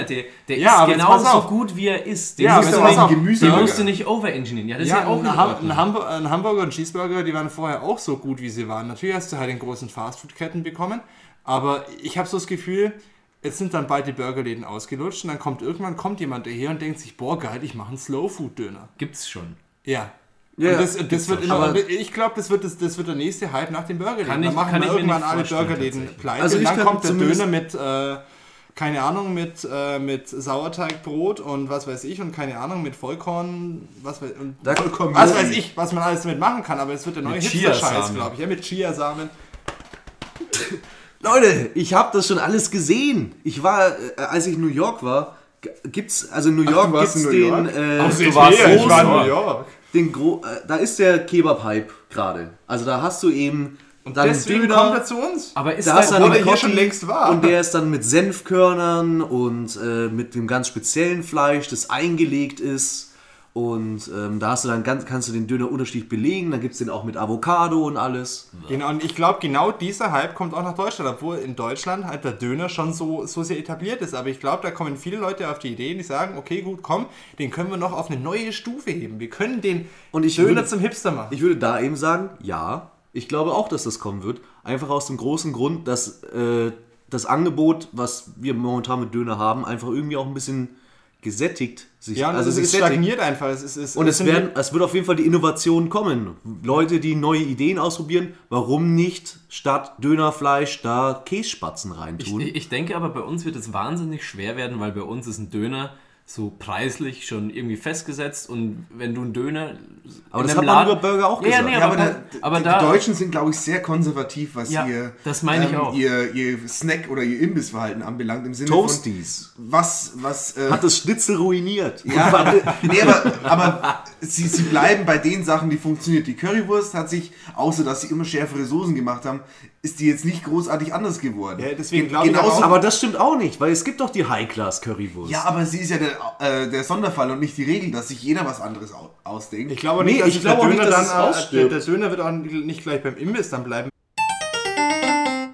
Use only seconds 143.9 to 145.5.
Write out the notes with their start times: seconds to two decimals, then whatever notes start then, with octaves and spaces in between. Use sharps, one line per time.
144.18 A5
144.29 G5
144.41 D#5
144.54 A#4
144.65 G4
144.77 D4
144.90 D#4
145.03 C4
145.08 D4
145.26 C4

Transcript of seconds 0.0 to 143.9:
Der, der Ja, aber ist genauso gut, wie er ist. Den Ja, musst aber du nicht, auf. den musst du nicht overengineeren. Ja, das ist ja Ja, auch ein, in Ham ein, Hamburger, ein Hamburger und Cheeseburger, die waren vorher auch so gut, wie sie waren. Natürlich hast du halt den großen Fastfood-Ketten bekommen, aber ich habe so das Gefühl, jetzt sind dann bald die Burgerläden ausgelutscht und dann kommt irgendwann kommt jemand daher und denkt sich, boah geil, ich mache einen Slow-Food-Döner. Gibt's schon. Ja. Ja, und das, das wird immer, ich glaube, das wird, das, das wird der nächste Hype nach den Burgerläden. Kann dann ich- machen kann wir ich mir irgendwann alle Burgerläden pleite. Also und ich dann kommt der Döner mit, äh, keine Ahnung, mit, äh, mit Sauerteigbrot und was weiß ich und keine Ahnung, mit Vollkorn, was weiß, und Da- Vollkommen was weiß ich, was man alles damit machen kann, aber es wird der neue Hipster-Scheiß, glaube ich. Ja, mit Chiasamen. Leute, ich habe das schon alles gesehen. Ich war, äh, als ich in New York war, gibt's, also in New Ach, York du warst gibt's in New den, York? äh, du warst großen- ich war in New York. den gro äh, da ist der Kebab-Hype gerade. Also da hast du eben Und dann deswegen Döner, kommt er zu uns. Aber ist da hast du da, dann der hier schon längst war. und der ist dann mit Senfkörnern und äh, mit dem ganz speziellen Fleisch, das eingelegt ist. Und ähm, da hast du dann ganz, kannst du den Döner unterschiedlich belegen. Dann gibt es den auch mit Avocado und alles. Genau, und ich glaube, genau dieser Hype kommt auch nach Deutschland, obwohl in Deutschland halt der Döner schon so, so sehr etabliert ist. Aber ich glaube, da kommen viele Leute auf die Idee, die sagen, okay, gut, komm, den können wir noch auf eine neue Stufe heben. Wir können den Und ich Döner würde- zum Hipster machen. Ich würde da eben sagen, ja, ich glaube auch, dass das kommen wird. Einfach aus dem großen Grund, dass äh, das Angebot, was wir momentan mit Döner haben, einfach irgendwie auch ein bisschen gesättigt sich. ja, also es, sättigt. stagniert einfach. Es, ist- es, Und es, werden, es wird auf jeden Fall die Innovation kommen. Leute, die neue Ideen ausprobieren, warum nicht statt Dönerfleisch da Kässpatzen ich, reintun? ich denke aber, bei uns wird es wahnsinnig schwer werden, weil bei uns ist ein Döner so preislich schon irgendwie festgesetzt und wenn du einen Döner. Aber in das hat man über Burger auch Ja, gesagt. nee, Ja, aber, aber, da, aber die, da. die Deutschen sind, glaube ich, sehr konservativ, was Ja, ihr, das meine ich auch. ihr, ihr Snack- oder ihr Imbissverhalten anbelangt. Im Sinne Toasties. von, was, was, äh, Hat das Schnitzel ruiniert. ja, nee, aber, aber sie, sie bleiben bei den Sachen, die funktioniert. Die Currywurst hat sich, außer dass sie immer schärfere Soßen gemacht haben, ist die jetzt nicht großartig anders geworden. Ja, deswegen Gen- glaube ich genauso, aber Aber das stimmt auch nicht, weil es gibt doch die High-Class-Currywurst. Ja, aber sie ist ja der äh, der Sonderfall und nicht die Regel, dass sich jeder was anderes au ausdenkt. Ich glaube Nee, nicht, dass ich es glaube nicht, Döner dass dann, äh, der, der Döner wird auch nicht gleich beim Imbiss dann bleiben.